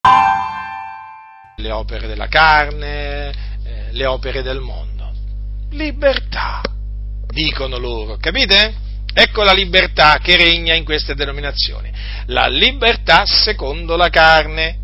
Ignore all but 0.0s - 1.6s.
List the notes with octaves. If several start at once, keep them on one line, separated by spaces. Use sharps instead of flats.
G5 A5 C6 G6